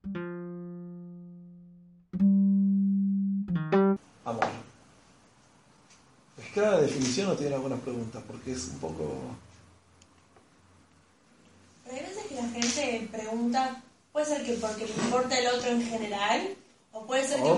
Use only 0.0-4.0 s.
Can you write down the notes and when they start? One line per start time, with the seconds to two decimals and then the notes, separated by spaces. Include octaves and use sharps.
0.04 G3
0.15 F3
2.13 F3
2.20 G3
3.48 F3
3.55 D#3
3.72 G3